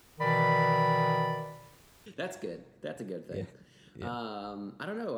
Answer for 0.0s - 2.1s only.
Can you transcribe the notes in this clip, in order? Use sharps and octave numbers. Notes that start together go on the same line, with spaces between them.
B2 D#3 E3 D5 B5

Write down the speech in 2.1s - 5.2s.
That's good. That's a good thing. Yeah. Yeah. Um, I don't know.